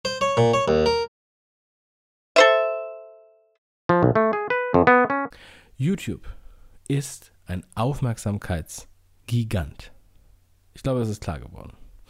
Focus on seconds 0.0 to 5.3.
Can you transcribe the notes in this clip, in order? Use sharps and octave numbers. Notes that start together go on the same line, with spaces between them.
C5
C#5
A#2
C#5
D#2
A#4
A4 C5 E5
F3
B1
A3
G#4
B4
F2
B3
C#4